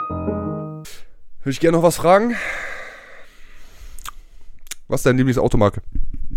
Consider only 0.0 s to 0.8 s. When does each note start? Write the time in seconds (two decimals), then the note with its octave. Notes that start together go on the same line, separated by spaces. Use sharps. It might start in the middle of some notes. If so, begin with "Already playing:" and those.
Already playing: D#6
0.10 F1
0.27 G#3
0.45 D#3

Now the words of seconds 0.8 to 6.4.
Würde ich gerne noch was fragen. Was ist deine Lieblingsautomarke?